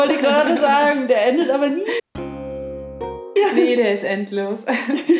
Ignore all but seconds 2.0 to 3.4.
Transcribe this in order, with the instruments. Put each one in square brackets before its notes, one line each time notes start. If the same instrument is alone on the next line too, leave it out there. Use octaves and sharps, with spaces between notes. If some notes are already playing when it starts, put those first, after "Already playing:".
[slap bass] C#2 C#3 [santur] C4 D#4 [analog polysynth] C#4 F4
[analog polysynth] F#4 C5 [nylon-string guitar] A#4